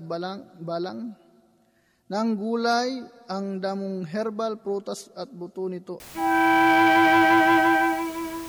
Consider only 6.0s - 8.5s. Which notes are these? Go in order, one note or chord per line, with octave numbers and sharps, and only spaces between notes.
E4 G5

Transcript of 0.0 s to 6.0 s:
balang, balang? Nang gulay, ang damong herbal, prutas at buto nito